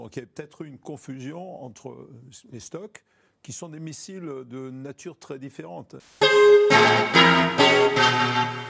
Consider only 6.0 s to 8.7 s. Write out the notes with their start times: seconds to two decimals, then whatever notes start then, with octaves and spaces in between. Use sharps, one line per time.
6.21 G#4 C5
6.70 A2 G#3 C4
7.14 E2 E4 A#4
7.58 B2 C#4 G#4
7.96 A#2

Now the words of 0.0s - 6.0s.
Donc il y a peut-être eu une confusion entre euh, les stocks, qui sont des missiles de nature très différente.